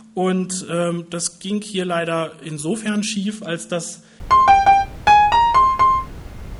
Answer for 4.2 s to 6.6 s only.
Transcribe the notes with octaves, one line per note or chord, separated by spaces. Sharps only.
C6
G5
G5
G#5
A#5
C6
C6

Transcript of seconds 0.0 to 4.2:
Und ähm, das ging hier leider insofern schief, als dass